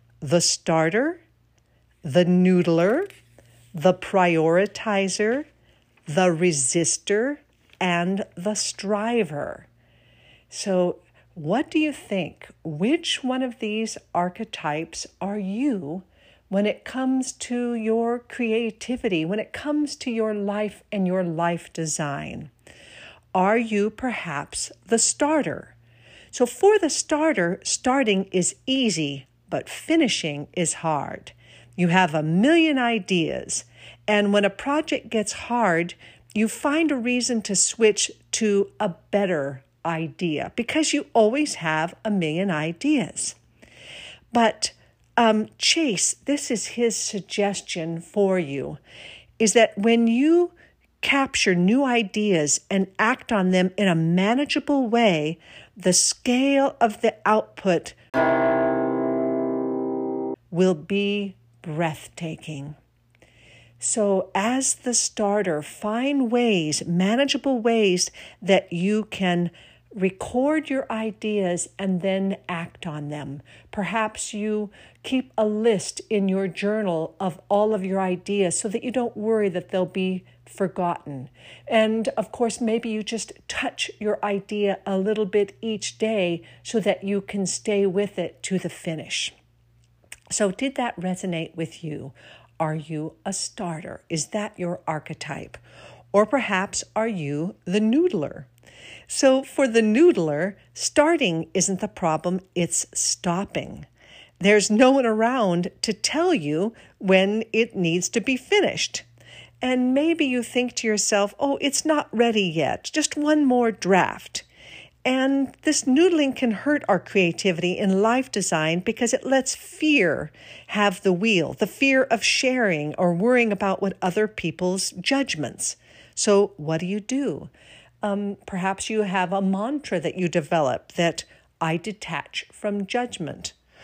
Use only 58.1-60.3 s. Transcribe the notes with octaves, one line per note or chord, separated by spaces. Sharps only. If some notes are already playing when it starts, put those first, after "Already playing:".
C3 D#3 E3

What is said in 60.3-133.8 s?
will be breathtaking. So, as the starter, find ways, manageable ways that you can record your ideas and then act on them. Perhaps you keep a list in your journal of all of your ideas so that you don't worry that they'll be forgotten. And of course, maybe you just touch your idea a little bit each day so that you can stay with it to the finish. So, did that resonate with you? Are you a starter? Is that your archetype? Or perhaps are you the noodler? So, for the noodler, starting isn't the problem, it's stopping. There's no one around to tell you when it needs to be finished. And maybe you think to yourself, oh, it's not ready yet, just one more draft. And this noodling can hurt our creativity in life design because it lets fear have the wheel, the fear of sharing or worrying about what other people's judgments. So, what do you do? Um, perhaps you have a mantra that you develop that I detach from judgment,